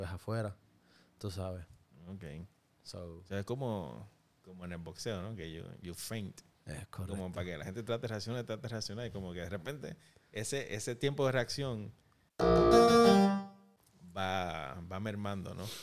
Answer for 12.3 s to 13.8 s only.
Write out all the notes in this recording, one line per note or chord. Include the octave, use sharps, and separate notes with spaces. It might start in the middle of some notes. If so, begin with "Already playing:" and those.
A#1
A#1
A#3
A#3
G3